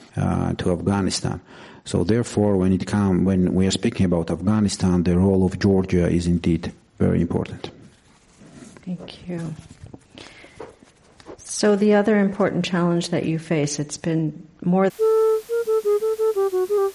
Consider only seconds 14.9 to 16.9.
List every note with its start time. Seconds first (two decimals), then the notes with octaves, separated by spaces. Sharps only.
14.99 A4
15.49 A#4
15.66 A4
15.84 G#4
16.01 A4
16.18 A4
16.35 G4
16.52 F#4
16.69 G#4
16.78 G4